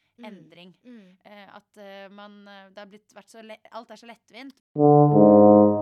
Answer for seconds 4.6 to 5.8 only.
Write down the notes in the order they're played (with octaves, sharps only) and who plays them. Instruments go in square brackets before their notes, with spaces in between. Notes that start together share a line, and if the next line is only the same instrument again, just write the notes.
[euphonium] D3
G#2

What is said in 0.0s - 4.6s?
endring. Mm. Eh, at eh, man eh, Det har blitt vært så le Alt er så lettvint.